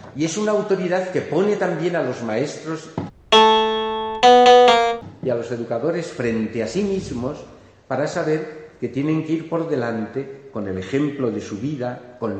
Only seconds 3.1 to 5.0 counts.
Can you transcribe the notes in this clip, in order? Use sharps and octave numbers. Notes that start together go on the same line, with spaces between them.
A3
B3
B3
A#3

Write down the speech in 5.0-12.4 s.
y a los educadores frente a sí mismos para saber que tienen que ir por delante con el ejemplo de su vida, con